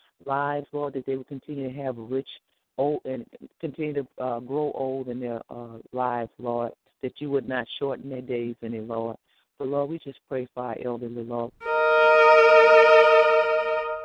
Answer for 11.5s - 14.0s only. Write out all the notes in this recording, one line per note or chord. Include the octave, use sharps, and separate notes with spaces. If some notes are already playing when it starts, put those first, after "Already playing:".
A#4 D#5